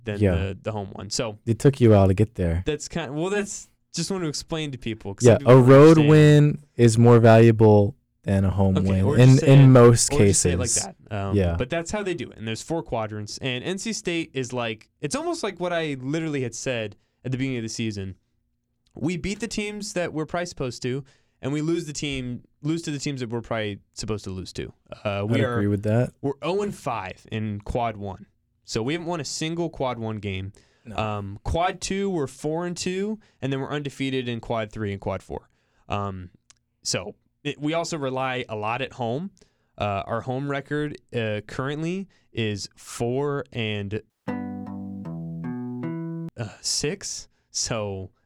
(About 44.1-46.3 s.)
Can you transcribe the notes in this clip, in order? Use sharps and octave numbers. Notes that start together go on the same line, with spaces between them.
G2 B3
G2
E2
B2
E3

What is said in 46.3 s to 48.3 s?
uh, six, so